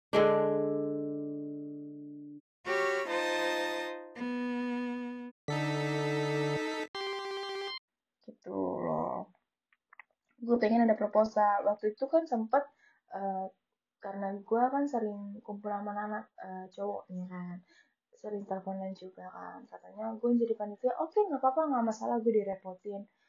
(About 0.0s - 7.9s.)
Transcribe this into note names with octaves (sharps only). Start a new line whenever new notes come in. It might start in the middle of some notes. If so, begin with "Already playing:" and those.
D3 G#3 D4
F#4 G4 C#5 B5 F6
D#4 F4 C5 A5 D#6
B3
D3 D#4 A4 B6
G4 C6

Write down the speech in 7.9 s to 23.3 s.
gitu loh. Gue pengen ada proposal. Waktu itu kan sempet uh, karena gue kan sering kumpul sama anak uh, cowoknya kan. Sering teleponan juga kan. Katanya gue jadi panitia oke okay, nggak apa-apa nggak masalah gue direpotin.